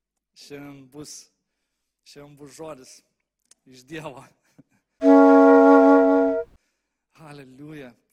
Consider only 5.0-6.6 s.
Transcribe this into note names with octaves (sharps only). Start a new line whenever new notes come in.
C#4 A#4 E5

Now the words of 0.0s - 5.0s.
Šiandien bus, šiandien bus žodis iš Dievo.